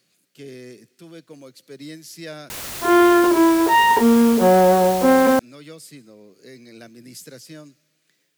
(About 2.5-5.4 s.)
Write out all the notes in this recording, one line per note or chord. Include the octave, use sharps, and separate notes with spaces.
F4
E4
A#5
A#3
F#3
C4